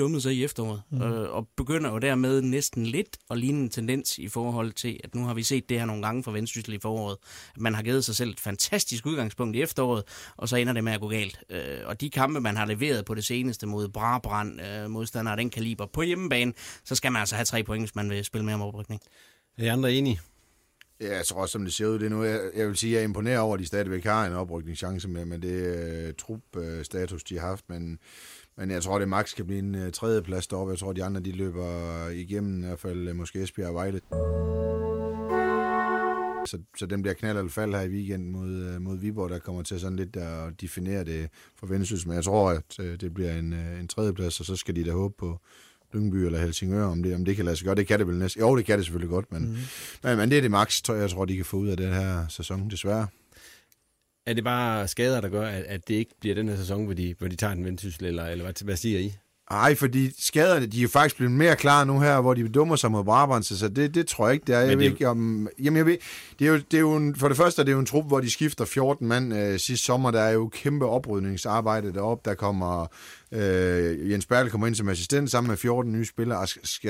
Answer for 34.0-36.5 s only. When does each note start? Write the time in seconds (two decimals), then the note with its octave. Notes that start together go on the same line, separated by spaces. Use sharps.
34.12 E2 A3 C#5
35.29 F#4 A4 C6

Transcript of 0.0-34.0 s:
dummede sig i efteråret. Mm. Øh, og begynder jo dermed næsten lidt at ligne en tendens i forhold til, at nu har vi set det her nogle gange fra Vendsyssel i foråret. At man har givet sig selv et fantastisk udgangspunkt i efteråret, og så ender det med at gå galt. Øh, og de kampe, man har leveret på det seneste mod Brabrand, øh, modstandere af den kaliber på hjemmebane, så skal man altså have tre point, hvis man vil spille mere om oprykning. Er I andre enige? Ja, jeg tror også, som det ser ud det nu, jeg, jeg vil sige, at jeg er imponeret over, at de stadigvæk har en oprykningschance med, med det uh, trup-status, de har haft, men, men jeg tror, det max kan blive en uh, tredje plads deroppe. Jeg tror, de andre, de løber igennem, i hvert fald uh, måske Esbjerg og Vejle,